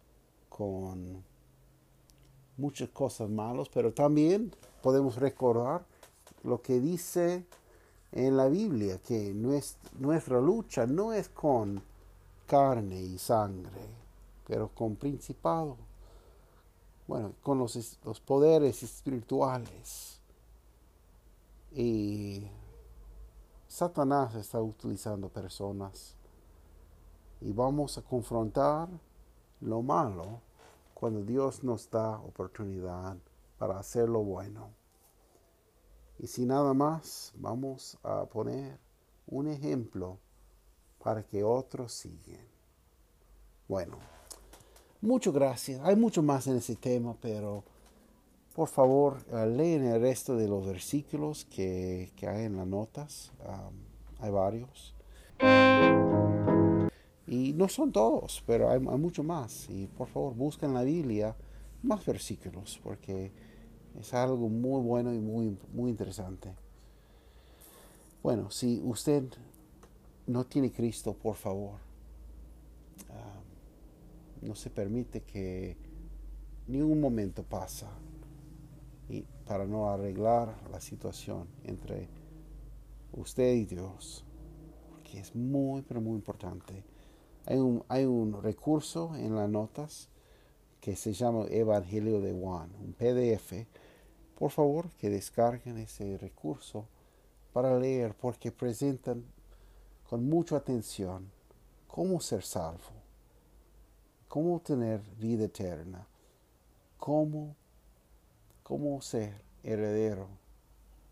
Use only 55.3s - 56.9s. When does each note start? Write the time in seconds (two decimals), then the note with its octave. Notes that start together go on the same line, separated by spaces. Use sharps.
55.41 G#2 C4
55.77 E3 G#3 E4 G#4
56.12 G#2
56.47 E3 G#3 E4 G#4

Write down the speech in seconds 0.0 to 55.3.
con muchas cosas malas, pero también podemos recordar lo que dice en la Biblia, que nuestra, lucha no es con carne y sangre, pero con principado, bueno, con los, los poderes espirituales. Y Satanás está utilizando personas y vamos a confrontar lo malo cuando Dios nos da oportunidad para hacer lo bueno. Y si nada más, vamos a poner un ejemplo para que otros sigan. Bueno, muchas gracias. Hay mucho más en ese tema, pero por favor, uh, leen el resto de los versículos que, hay en las notas. hay varios.